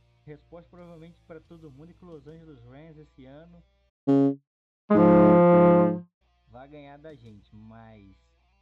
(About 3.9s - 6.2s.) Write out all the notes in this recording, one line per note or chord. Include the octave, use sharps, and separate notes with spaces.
C#3
G#3
G#2 F3
G#2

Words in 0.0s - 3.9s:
resposta provavelmente para todo mundo e que Los Angeles Rams esse ano